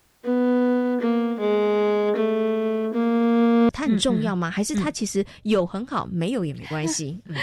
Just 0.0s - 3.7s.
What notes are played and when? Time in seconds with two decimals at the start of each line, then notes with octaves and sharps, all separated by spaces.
0.25 B3
1.01 A#3
1.40 G#3
2.16 A3
2.93 A#3